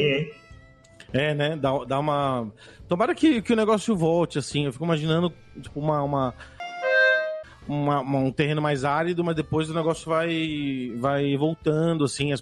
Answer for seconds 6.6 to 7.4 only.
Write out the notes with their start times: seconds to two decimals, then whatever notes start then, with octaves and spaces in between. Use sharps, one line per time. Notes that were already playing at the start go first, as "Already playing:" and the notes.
Already playing: F5
6.83 C5 D#5